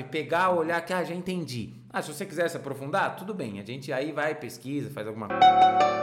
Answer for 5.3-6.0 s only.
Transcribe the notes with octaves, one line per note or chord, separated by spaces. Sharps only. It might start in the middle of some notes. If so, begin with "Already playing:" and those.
Already playing: A2 F#3 C4
F#5
F#5
D5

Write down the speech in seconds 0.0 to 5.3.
Pegar, olhar que ah, já entendi. Ah, se você quiser se aprofundar, tudo bem, a gente aí vai, pesquisa, faz alguma